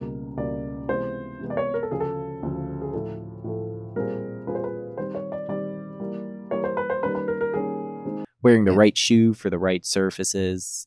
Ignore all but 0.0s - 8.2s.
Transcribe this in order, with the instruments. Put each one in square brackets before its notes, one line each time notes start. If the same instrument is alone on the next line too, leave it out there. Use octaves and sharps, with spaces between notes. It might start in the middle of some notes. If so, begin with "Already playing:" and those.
Already playing: [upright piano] C#2 B2 G3 A#3
[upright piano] C#2 B2 G3 A#3 [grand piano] D5
[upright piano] C3 E3 G#3 B3 [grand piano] C5
[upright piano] C3 E3 G#3 B3
[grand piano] D5
C#5
A#4
A4
[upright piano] D2 C#3 F3 [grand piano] G#4
[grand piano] A4
[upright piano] D2 C#3 F3
[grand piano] G#4
[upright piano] A2 F3 A3 [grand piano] A4
[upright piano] A2 F3 A3
[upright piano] A#2 G3 C4 F4 G#4 [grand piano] A#4
[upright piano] A#2 G3 C4 F4 G#4 [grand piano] B4
[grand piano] C5
B4
[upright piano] D#3 G3 C4 [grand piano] C5
[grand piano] C#5
D5
[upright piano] D#3 G3 C4 [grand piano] D5
[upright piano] E3 G3 A#3
[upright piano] E3 G3 A#3 [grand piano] C#5
[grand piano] C5
B4
C5
[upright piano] D#3 G3 A#3 C#4 [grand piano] B4
[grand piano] B4
A#4
A#4
[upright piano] D#3 G3 A#3 C#4 [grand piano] G#4
[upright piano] D#3 G#3 C4 D#4